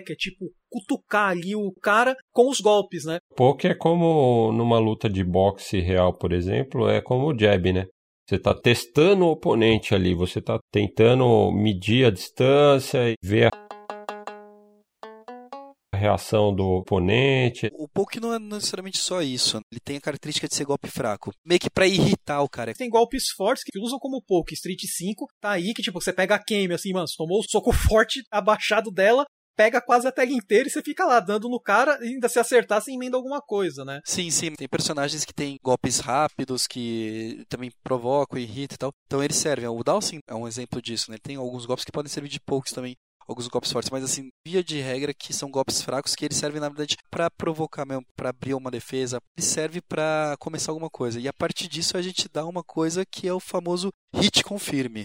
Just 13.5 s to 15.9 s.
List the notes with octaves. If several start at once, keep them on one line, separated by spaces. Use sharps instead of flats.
G#3
G#3
G#3
G#3
G#3
A3
B3
C#4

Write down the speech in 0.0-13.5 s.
Que é tipo cutucar ali o cara com os golpes, né? Poke é como numa luta de boxe real, por exemplo, é como o jab, né? Você está testando o oponente ali, você está tentando medir a distância e ver a